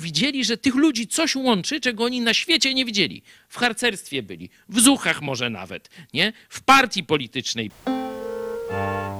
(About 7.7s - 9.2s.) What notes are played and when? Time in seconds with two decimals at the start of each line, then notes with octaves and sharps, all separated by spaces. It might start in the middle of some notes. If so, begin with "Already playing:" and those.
7.87 A3 C4 G5
8.20 A#4
8.69 G2 A4 F5 A5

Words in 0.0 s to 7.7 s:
widzieli, że tych ludzi coś łączy, czego oni na świecie nie widzieli. W harcerstwie byli, w zuchach może nawet, nie? W partii politycznej